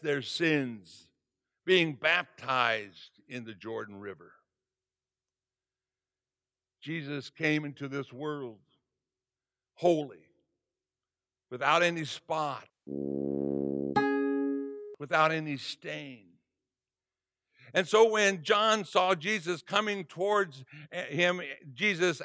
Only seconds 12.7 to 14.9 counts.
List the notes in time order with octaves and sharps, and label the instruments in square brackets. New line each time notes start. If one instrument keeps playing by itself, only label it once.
[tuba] C#2
[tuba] C#4 [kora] G#4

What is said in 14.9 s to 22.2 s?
without any stain. And so when John saw Jesus coming towards eh, him, eh, Jesus